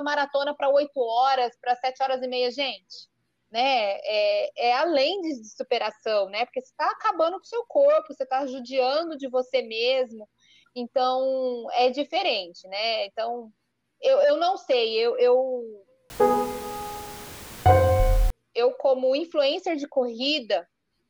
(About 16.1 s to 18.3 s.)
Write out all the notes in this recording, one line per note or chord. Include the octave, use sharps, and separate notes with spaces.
B3 G#4
F#2 C5 F#5
D#1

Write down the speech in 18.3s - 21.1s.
eu, como influencer de corrida,